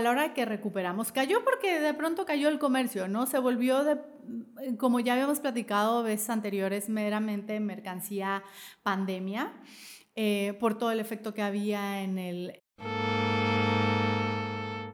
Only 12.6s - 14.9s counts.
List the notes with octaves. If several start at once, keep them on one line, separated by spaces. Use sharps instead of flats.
G#2 A#3 A4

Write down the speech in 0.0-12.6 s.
la hora que recuperamos, cayó porque de pronto cayó el comercio, ¿no? Se volvió, de, como ya habíamos platicado veces anteriores, meramente mercancía pandemia. Eh, por todo el efecto que había en el,